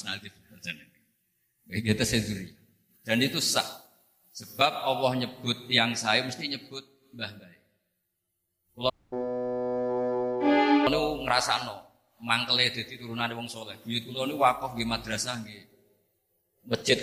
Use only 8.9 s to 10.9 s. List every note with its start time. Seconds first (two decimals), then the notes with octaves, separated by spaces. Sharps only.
9.13 B2
10.44 D4 G#4